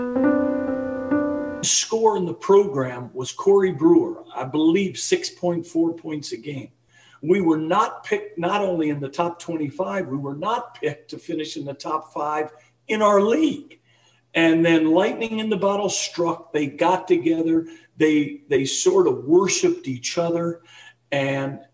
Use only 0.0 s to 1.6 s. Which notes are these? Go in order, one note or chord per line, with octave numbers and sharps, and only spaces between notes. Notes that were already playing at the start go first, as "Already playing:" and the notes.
Already playing: B3
C4
D4
C4
D4